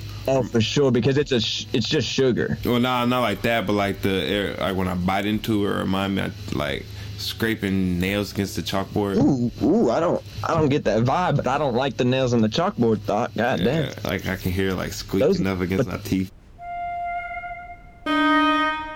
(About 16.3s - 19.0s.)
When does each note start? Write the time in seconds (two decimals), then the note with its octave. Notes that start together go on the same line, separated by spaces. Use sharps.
16.59 F5
18.06 D4 D#4 D#5